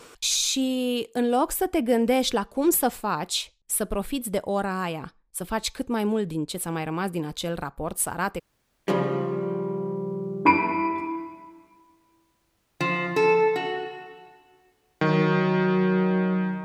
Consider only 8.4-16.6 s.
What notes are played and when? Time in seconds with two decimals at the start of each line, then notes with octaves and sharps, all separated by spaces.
8.88 C#3 F3 G3
10.45 E4 B5 D7
12.80 F3
13.16 A4
13.56 F#4
15.01 D#3 F#3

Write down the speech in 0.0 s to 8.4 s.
și în loc să te gândești la cum să faci să profiți de ora aia, să faci cât mai mult din ce ți-a mai rămas din acel raport, să arate